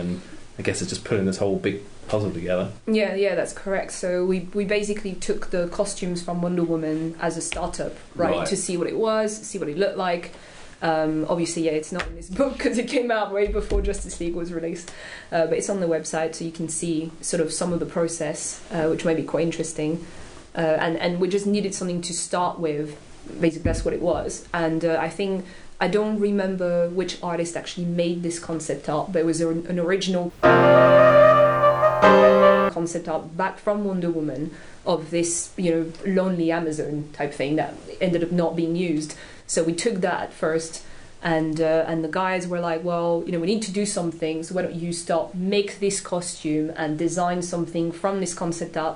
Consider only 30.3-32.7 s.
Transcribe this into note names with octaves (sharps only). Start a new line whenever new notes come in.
C3 F3 A#3 F4 D#5
D5
D#5
D5
D#5
D5
D#5
D5
D5
D#5
G3 D4 G#4 C5 D#5
D#5
D5